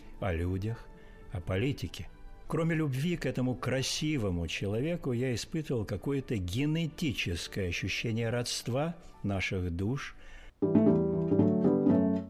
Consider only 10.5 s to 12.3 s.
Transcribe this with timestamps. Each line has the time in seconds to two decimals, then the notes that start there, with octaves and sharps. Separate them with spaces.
10.62 E3 G3
10.75 A3
10.86 E2 G3
11.13 E3
11.31 G3
11.39 D3 F#3 A3
11.64 D3 G3 B3
11.86 B3
11.89 F#2 A3 C#4